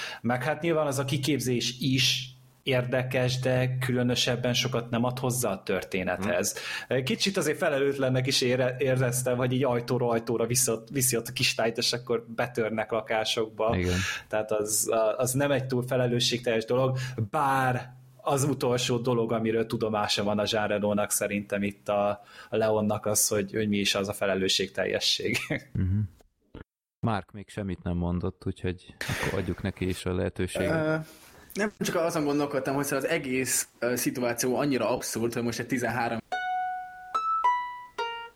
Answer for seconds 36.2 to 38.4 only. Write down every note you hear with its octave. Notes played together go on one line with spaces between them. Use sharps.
F#5
E6
B5
A#4